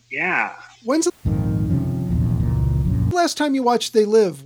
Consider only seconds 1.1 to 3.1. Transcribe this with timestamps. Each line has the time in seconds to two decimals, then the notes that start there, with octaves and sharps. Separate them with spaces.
1.25 A#1 F2 G#2 D#3
1.70 C3 D#3 F3 C#4
2.09 D#1 A#1 E2
2.40 F1 C#2 A#2 E3
2.85 A#1 F#2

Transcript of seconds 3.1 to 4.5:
last time you watched They Live,